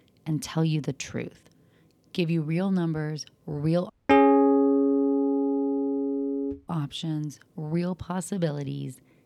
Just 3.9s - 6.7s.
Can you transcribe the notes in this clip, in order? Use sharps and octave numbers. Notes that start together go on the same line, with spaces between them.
C#4 G#4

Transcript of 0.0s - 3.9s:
and tell you the truth, give you real numbers, real